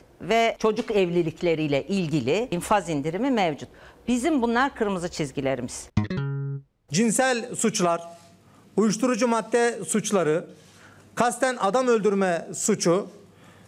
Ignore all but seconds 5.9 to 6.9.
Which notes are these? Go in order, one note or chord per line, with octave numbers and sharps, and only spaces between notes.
G#2
G2
F#3
C#3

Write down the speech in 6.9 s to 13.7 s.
Cinsel suçlar, uyuşturucu madde suçları, kasten adam öldürme suçu